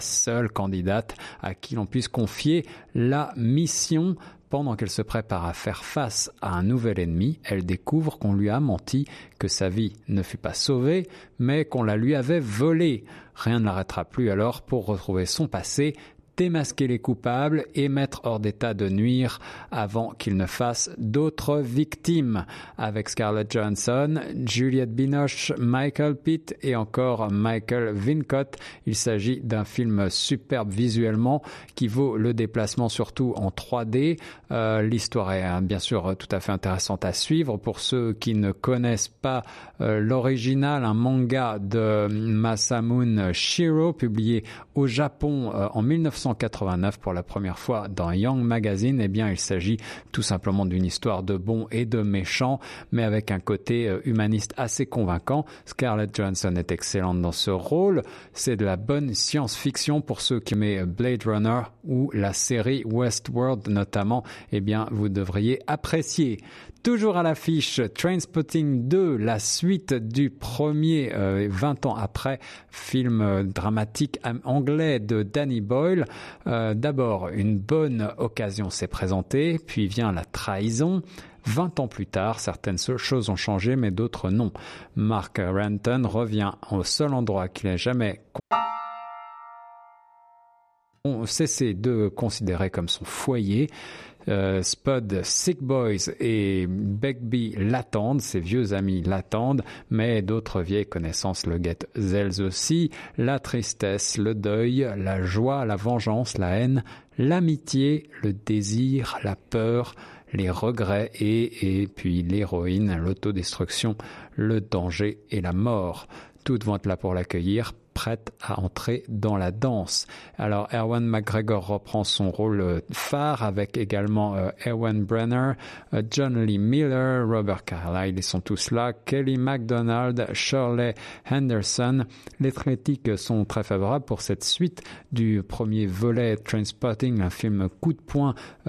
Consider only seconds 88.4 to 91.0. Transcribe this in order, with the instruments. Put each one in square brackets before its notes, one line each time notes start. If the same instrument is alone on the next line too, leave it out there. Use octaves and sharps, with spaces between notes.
[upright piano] F5 A5 A#5 D6 E6